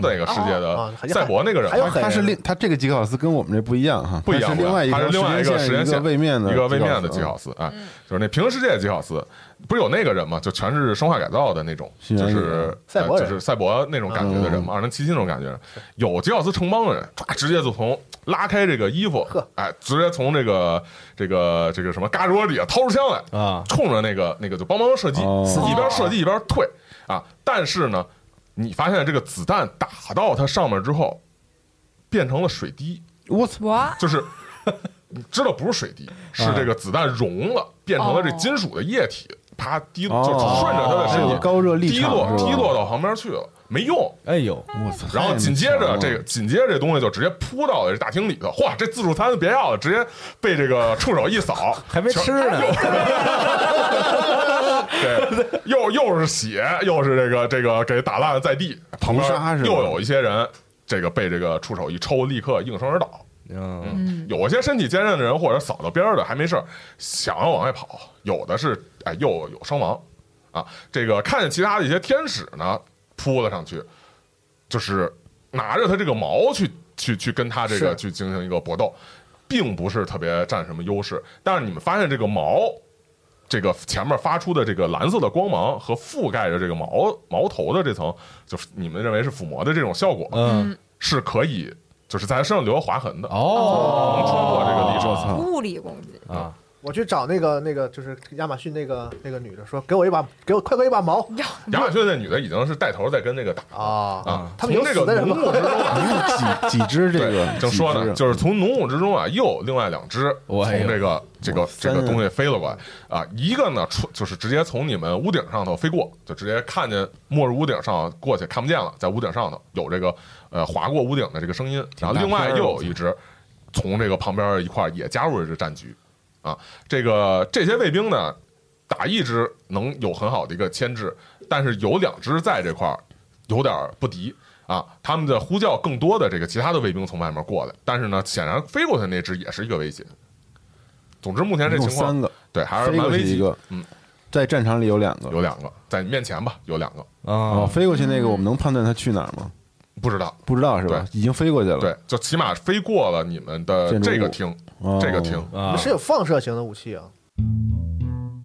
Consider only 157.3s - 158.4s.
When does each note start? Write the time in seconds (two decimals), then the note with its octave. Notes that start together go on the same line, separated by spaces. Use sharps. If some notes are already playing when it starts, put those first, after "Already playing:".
157.38 E2 A2 A3
157.69 E2
158.00 B2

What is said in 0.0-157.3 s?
的那个世界的赛博那个人他是另他这个吉考斯跟我们这不一样哈，不一样，他是另外一它是另外一个时一个时间线，位面的一个位面的吉吉考斯考斯，哎，就是那平行世界的吉考斯，不是有那个人吗？就全是生化改造的那种，就是呃赛就是赛博那种感觉的人嘛，二零七七那种感觉。有吉奥斯城邦的人，唰，直接就从拉开这个衣服呵，哎，直接从这个这个这个什么嘎吱窝底下掏出枪来，啊，冲着那个那个就帮忙射击，哦。一边射击一边退啊。但是呢，你发现这个子弹打到它上面之后，变成了水滴，我操，我就是你知道不是水滴， 是这个子弹融了，变成了这金属的液体，啪滴，哦就顺着他的身体哦高热力滴落滴落到旁边去了，没用。哎呦，我操！然后紧接着这个，紧接着这东西就直接扑到了这大厅里头，嚯，这自助餐别要了，直接被这个触手一扫， 还没吃呢，对，又又是血，又是这个这个给打烂在地，旁边又有一些人，这个被这个触手一抽，立刻应声而倒。嗯，嗯，有些身体坚韧的人或者扫到边儿的还没事儿，想要往外跑；有的是哎又有伤亡啊。这个看见其他的一些天使呢扑了上去，就是拿着他这个矛去去去跟他这个去进行一个搏斗，并不是特别占什么优势。但是你们发现这个矛。这个前面发出的这个蓝色的光芒和覆盖着这个矛矛头的这层，就是你们认为是附魔的这种效果，嗯，是可以就是在他身上留下划痕的。哦，能穿过这个历史我操！物理攻击，啊，我去找那个那个就是亚马逊那个那个女的说，给我一把，给我快给我一把矛，亚马逊那女的已经是带头在跟那个打啊！啊，他们有从那个死的人吗浓雾之中啊，几几只这个，正说呢，就是从浓雾之中啊，又有另外两只从这个这个这个东西飞了过来啊，一个呢出就是直接从你们屋顶上头飞过，就直接看见末日屋顶上过去看不见了，在屋顶上头有这个呃划过屋顶的这个声音，然后另外又有一只从这个旁边一块也加入了这战局啊，这个这些卫兵呢。打一只能有很好的一个牵制，但是有两支在这块儿有点不敌啊，他们的呼叫更多的这个其他的卫兵从外面过来，但是呢，显然飞过去那只也是一个威胁。总之，目前这情况三个，对还是飞蛮危急。过去一个，嗯，在战场里有两个。有两个在你面前吧，有两个，哦，啊，飞过去那个，我们能判断他去哪儿吗？不知道。不知道是吧？已经飞过去了。对，就起码飞过了你们的这个厅，哦，这个厅，啊。你是有放射型的武器啊？